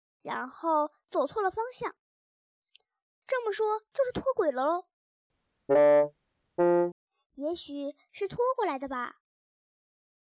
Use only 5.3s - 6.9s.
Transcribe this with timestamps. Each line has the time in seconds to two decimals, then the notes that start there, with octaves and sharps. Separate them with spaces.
5.70 C#3
5.75 D3
6.59 F3